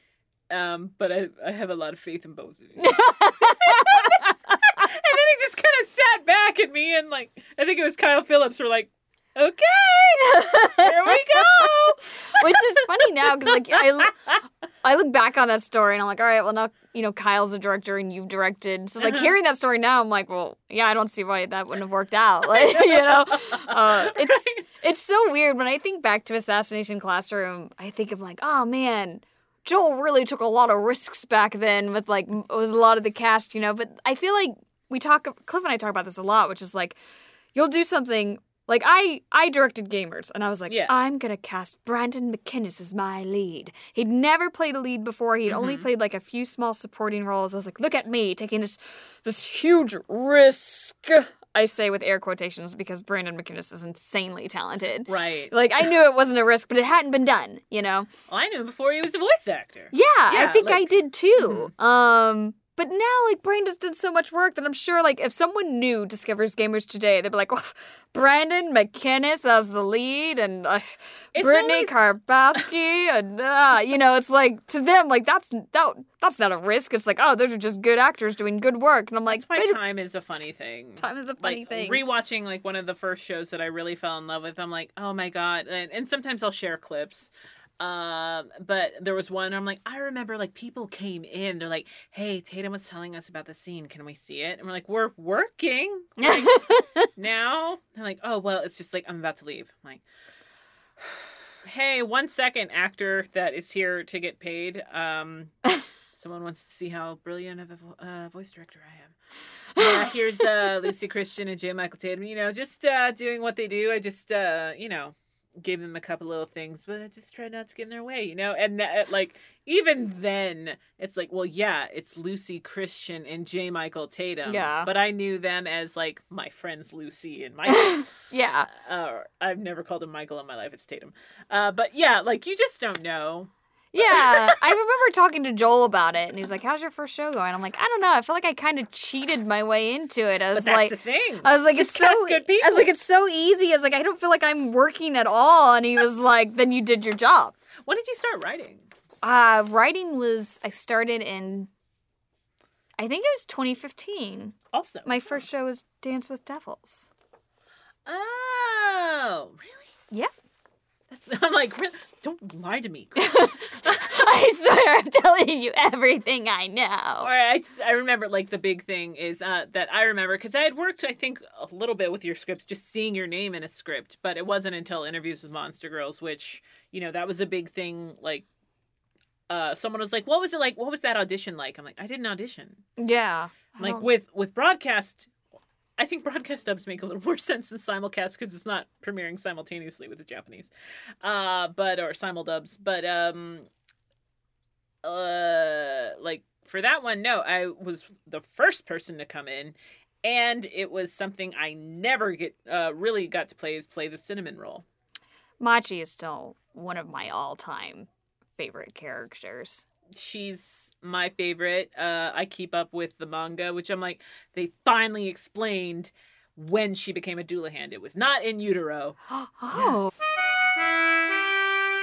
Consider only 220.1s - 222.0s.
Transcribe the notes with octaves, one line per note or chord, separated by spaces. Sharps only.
D#5
F#5
E4
G4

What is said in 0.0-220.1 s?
Um, but I I have a lot of faith in both of you. and then he just kind of sat back at me and like I think it was Kyle Phillips were like, okay, here we go. Which is funny now because like I, I look back on that story and I'm like, all right, well now you know Kyle's the director and you've directed. So like Uh-huh. hearing that story now, I'm like, well, yeah, I don't see why that wouldn't have worked out. Like you know, uh, it's Right? it's so weird when I think back to Assassination Classroom. I think of like, oh man. Joel really took a lot of risks back then with like with a lot of the cast, you know. But I feel like we talk, Cliff and I talk about this a lot, which is like you'll do something like I I directed Gamers, and I was like, Yeah. I'm gonna cast Brandon McInnis as my lead. He'd never played a lead before. He'd only Mhm. played like a few small supporting roles. I was like, look at me taking this this huge risk. I say with air quotations because Brandon McInnis is insanely talented. right. Like I knew it wasn't a risk, but it hadn't been done. You know. Well, I knew before he was a voice actor. Yeah, I Yeah, think I did too. Um, but now like Brain just did so much work that I'm sure like if someone new discovers Gamers today, they'd be like, well, Brandon McInnis as the lead and uh, Brittany always- Karbowski and uh, you know, it's like to them like that's that that's not a risk. It's like oh, those are just good actors doing good work, and I'm like, That's why time is a funny thing. time is a funny like thing. rewatching like one of the first shows that I really fell in love with. I'm like, oh my god, and, and sometimes I'll share clips. Um, but there was one I'm like, I remember like people came in, they're like, hey, Tatum was telling us about the scene. Can we see it? And we're like, we're working like, now. They're like, oh well, it's just like I'm about to leave. I'm like. Hey, one second, actor that is here to get paid. Um, someone wants to see how brilliant of a vo- uh, voice director I am. Yeah, here's uh, Lucy Christian and J. Michael Tatum. You know, just uh, doing what they do. I just, uh, you know, gave them a couple little things, but I just tried not to get in their way. You know, and that, like even then, it's like, well, yeah, it's Lucy Christian and J. Michael Tatum. Yeah. but I knew them as like my friends Lucy and Michael. yeah, uh, I've never called him Michael in my life. It's Tatum. Uh, but yeah, like you just don't know. Yeah. I remember talking to Joel about it, and he was like, "How's your first show going?" I'm like, "I don't know. I feel like I kind of cheated my way into it. I was like." I was like, Just it's so. good people. I was like, it's so easy. I was like, I don't feel like I'm working at all. And he was like, then you did your job. when did you start writing? Uh, writing was I started in, I think it was 2015. Also, My first show was Dance with Devils. Oh, really? Yeah. That's. I'm like, really? don't lie to me. I swear, I'm telling you everything I know. Or I just I remember like the big thing is uh, that I remember because I had worked I think a little bit with your scripts, just seeing your name in a script, but it wasn't until interviews with Monster Girls, which you know that was a big thing. Like, uh, someone was like, "What was it like? What was that audition like?" I'm like, "I didn't audition." Yeah. Like with with broadcast, I think broadcast dubs make a little more sense than simulcast because it's not premiering simultaneously with the Japanese, uh, but or simul dubs. But um, uh, like for that one, no, I was the first person to come in, and it was something I never get uh really got to play is play the cinnamon roll. Machi is still one of my all time favorite characters. She's my favorite. Uh, I keep up with the manga, which I'm like, they finally explained when she became a dullahan. It was not in utero. oh.